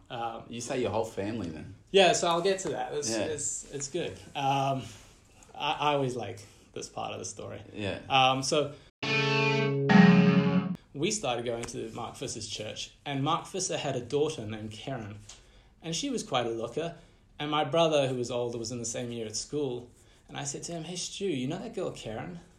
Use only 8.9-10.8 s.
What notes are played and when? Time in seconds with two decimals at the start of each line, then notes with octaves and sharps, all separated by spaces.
9.03 C#3 A3
9.90 F#2 F3 G3 A3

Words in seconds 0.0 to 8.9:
Um, You say your whole family then? yeah, so I'll get to that. It's Yeah. it's, it's good. Um, I, I always like this part of the story. Yeah. Um, so